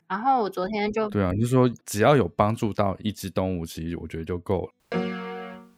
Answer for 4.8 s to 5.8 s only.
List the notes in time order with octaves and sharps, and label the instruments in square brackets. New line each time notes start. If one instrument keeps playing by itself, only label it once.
[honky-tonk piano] F#3 A#3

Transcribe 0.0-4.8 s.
然后我昨天就对啊，就是说只要有帮助到一只动物，其实我觉得就够了。